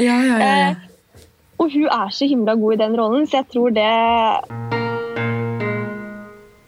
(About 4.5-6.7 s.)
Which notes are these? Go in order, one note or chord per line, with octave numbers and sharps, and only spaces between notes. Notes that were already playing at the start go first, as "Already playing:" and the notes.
Already playing: A#2
A#3 A#4
A#2
G#3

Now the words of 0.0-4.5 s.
Ja, ja, ja, ja. Eh, og hun er så himla god i den rollen, så jeg tror det